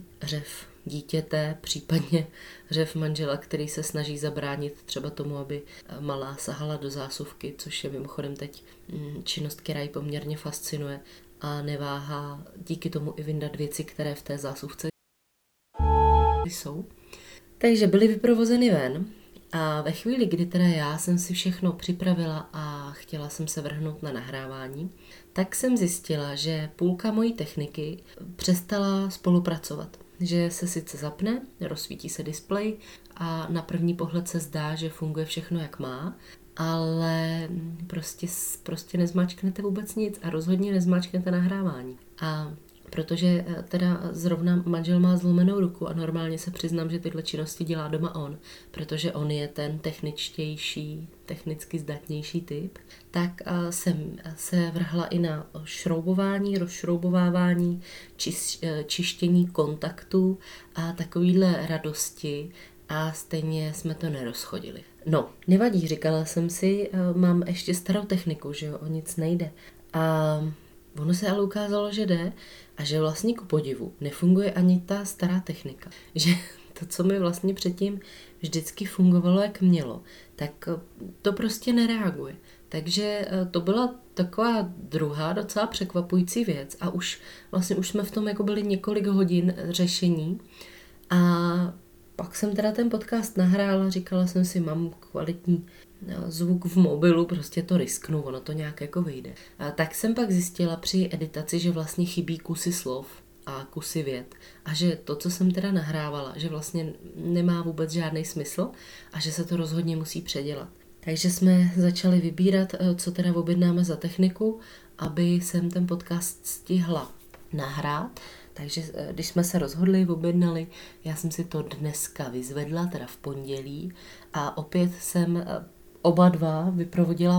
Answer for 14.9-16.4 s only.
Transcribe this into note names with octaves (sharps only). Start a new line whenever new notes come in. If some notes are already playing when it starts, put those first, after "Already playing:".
D2 A4 G#5